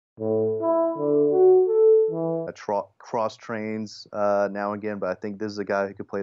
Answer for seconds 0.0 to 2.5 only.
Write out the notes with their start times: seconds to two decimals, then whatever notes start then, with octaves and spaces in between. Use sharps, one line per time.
0.20 A2
0.61 E4
0.98 D3
1.32 F#4
1.67 A4
2.11 E3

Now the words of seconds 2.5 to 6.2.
of cross trains uh, now and again. But I think this is a guy who could play